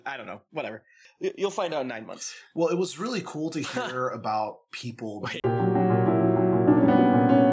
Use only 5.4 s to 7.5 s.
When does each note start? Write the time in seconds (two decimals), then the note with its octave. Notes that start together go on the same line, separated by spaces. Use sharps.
5.44 A#2 G4
5.59 F#3
5.75 F#3
5.90 A#2
6.06 A#2 E4
6.22 F#3
6.36 F#3
6.52 A#2
6.67 A#2 D4
6.77 C#4
6.82 G3
6.88 B3
6.98 G3
7.13 A#2
7.29 A#2 C#4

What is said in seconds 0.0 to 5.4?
I don't know. Whatever. You- You'll find out in nine months. Well, it was really cool to hear about people Wait.